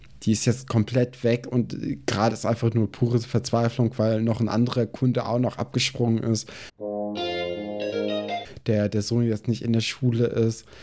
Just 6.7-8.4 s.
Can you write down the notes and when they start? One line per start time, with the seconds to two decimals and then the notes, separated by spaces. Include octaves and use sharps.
6.80 G#2
7.17 F2 F4
7.55 G#2
7.82 C#5
7.92 G#2 A#4
8.10 D#5
8.30 F5